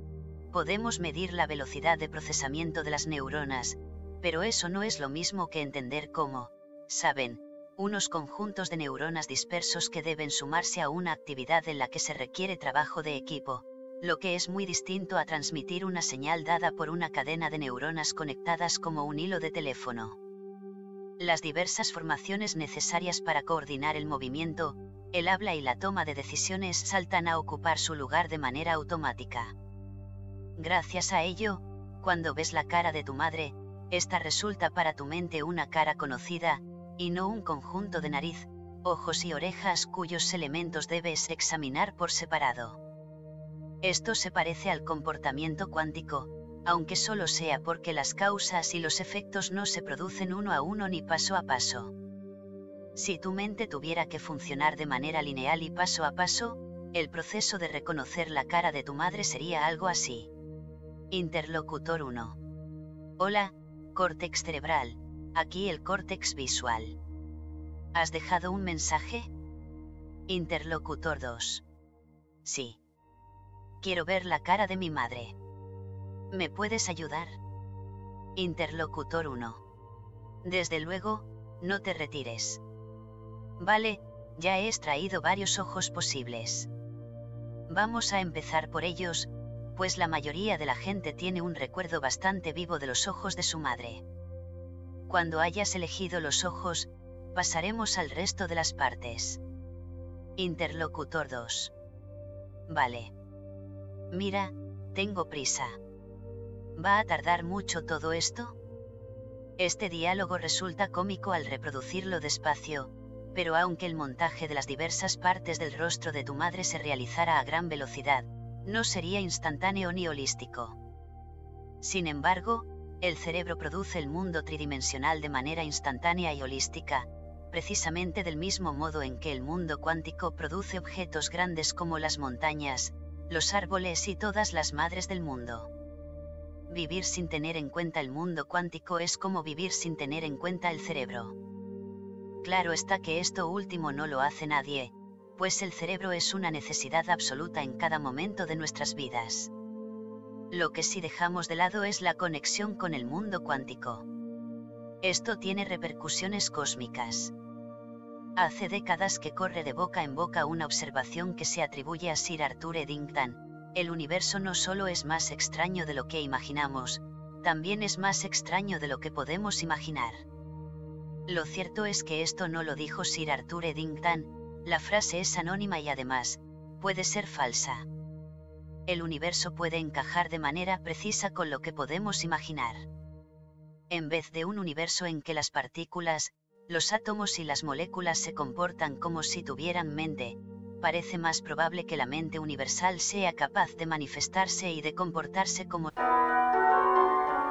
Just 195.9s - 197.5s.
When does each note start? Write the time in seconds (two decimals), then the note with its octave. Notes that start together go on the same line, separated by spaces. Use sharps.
195.97 B3 E4 A#4 D5
196.28 F#5
196.53 F#4 A4
196.69 B3 C5 C#5
196.95 D4 F#4 A5 C6
197.27 C#4 D4